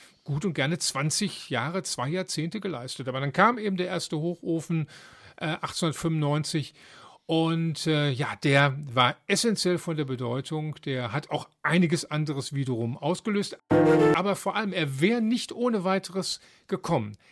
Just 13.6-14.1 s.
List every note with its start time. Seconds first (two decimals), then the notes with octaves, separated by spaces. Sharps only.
13.71 D#3 F3 B4
13.85 A#4
13.99 A4